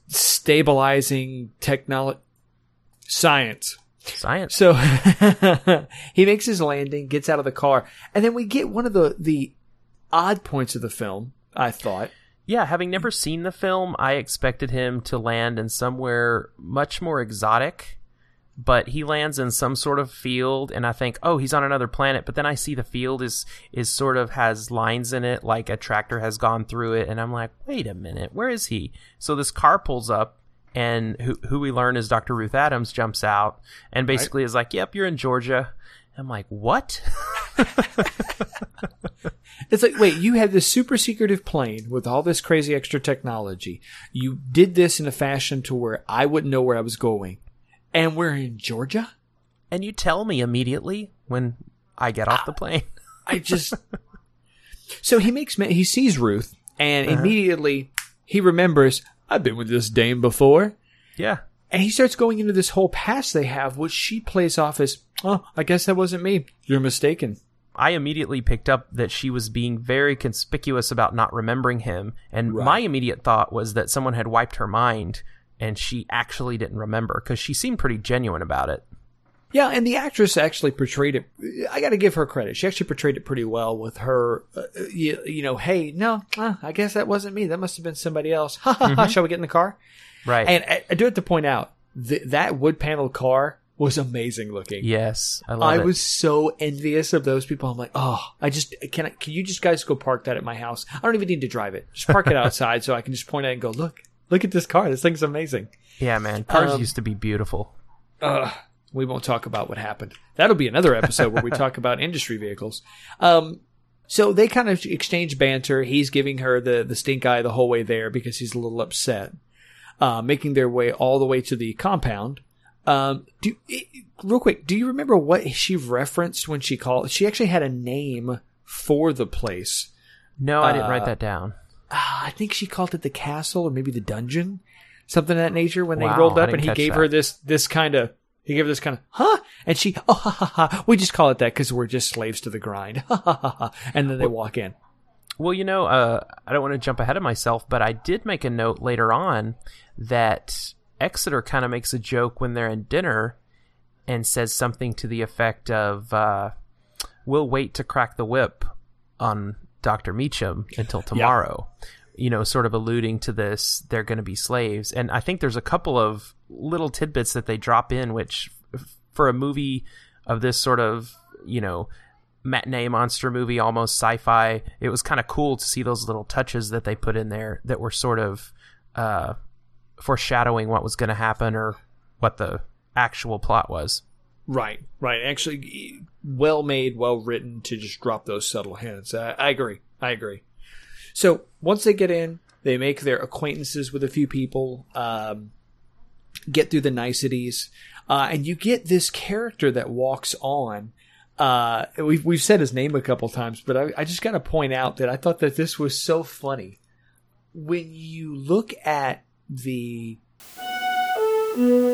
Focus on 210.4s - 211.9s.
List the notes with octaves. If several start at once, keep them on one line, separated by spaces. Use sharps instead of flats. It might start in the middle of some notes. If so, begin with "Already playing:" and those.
F#5
A4
B3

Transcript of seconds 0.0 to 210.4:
stabilizing technology science. Science. So he makes his landing, gets out of the car, and then we get one of the the odd points of the film. I thought Yeah, having never seen the film, I expected him to land in somewhere much more exotic but he lands in some sort of field and I think, "Oh, he's on another planet." But then I see the field is is sort of has lines in it like a tractor has gone through it and I'm like, "Wait a minute, where is he?" So this car pulls up and who who we learn is Dr. Ruth Adams jumps out and basically is like, "Yep, you're in Georgia." I'm like, "What?" It's like, wait, you had this super secretive plane with all this crazy extra technology. You did this in a fashion to where I wouldn't know where I was going. And we're in Georgia? and you tell me immediately when I get off the ah, plane. I just. so he makes, he sees Ruth and uh-huh. immediately he remembers, I've been with this dame before. yeah. And he starts going into this whole past they have, which she plays off as, oh, I guess that wasn't me. You're mistaken. I immediately picked up that she was being very conspicuous about not remembering him, and my immediate thought was that someone had wiped her mind and she actually didn't remember because she seemed pretty genuine about it. Yeah, and the actress actually portrayed it. I got to give her credit. She actually portrayed it pretty well with her, uh, you, you know, hey, no, uh, I guess that wasn't me. That must have been somebody else. Ha ha ha. Shall we get in the car? Right. And I, I do have to point out th- that wood paneled car was amazing looking. yes, I love I was so envious of those people. I'm like, oh, I just can. I, can you just guys go park that at my house? I don't even need to drive it. Just park it outside so I can just point at it and go, look, look at this car. This thing's amazing. yeah, man. Cars Um, used to be beautiful. We won't talk about what happened. That'll be another episode where we talk about industry vehicles. Um, so they kind of exchange banter. He's giving her the, the stink eye the whole way there because he's a little upset. Uh, making their way all the way to the compound. Um, do, real quick, do you remember what she referenced when she called? She actually had a name for the place. No, I didn't write uh, that down. Ah, I think she called it the castle or maybe the dungeon, something of that nature. When they rolled up and he gave that. her this this kind of he gave her this kind of huh, and she oh ha ha ha. We just call it that because we're just slaves to the grind. Ha ha ha ha. And then they walk in. Well, you know, uh, I don't want to jump ahead of myself, but I did make a note later on that Exeter kind of makes a joke when they're in dinner and says something to the effect of, uh, "We'll wait to crack the whip on Doctor Meacham until tomorrow." yeah. You know, sort of alluding to this, they're going to be slaves, and I think there's a couple of little tidbits that they drop in, which for a movie of this sort of, you know, matinee monster movie, almost sci-fi. It was kind of cool to see those little touches that they put in there that were sort of uh, foreshadowing what was going to happen or what the actual plot was. Right, right. Actually, well made, well written to just drop those subtle hints. I, I agree. I agree. So once they get in, they make their acquaintances with a few people, um, get through the niceties, uh, and you get this character that walks on. Uh, we've we've said his name a couple times, but I, I just got to point out that I thought that this was so funny when you look at the